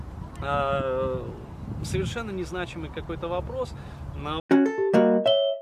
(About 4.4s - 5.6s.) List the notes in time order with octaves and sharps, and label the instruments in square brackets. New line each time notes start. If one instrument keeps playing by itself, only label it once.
[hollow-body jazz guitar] C#4 F#4
A4
[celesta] G4
[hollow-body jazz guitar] G3 A#3 F#4 [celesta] A#4 D#5
[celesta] C#5 G7 [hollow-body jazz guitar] E5